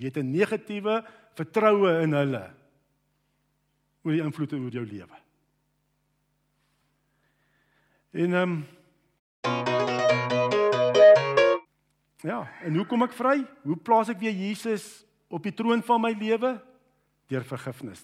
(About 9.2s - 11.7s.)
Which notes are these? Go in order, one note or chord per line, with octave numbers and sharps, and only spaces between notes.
B2 C#4 F4
B2 D#4 F#4
G#4
B2 F#4 A#4
D#5
B2 A#4 C#5
B2 B4 D#5
G#3 A#4 C#5
B2 B4 D#5
G#3 B4 D#5
C#3 A#4 C#5
F3 A#4 C#5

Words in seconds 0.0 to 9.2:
Jy het 'n negatiewe vertroue in hulle. Oor die invloed oor jou lewe. En ehm um,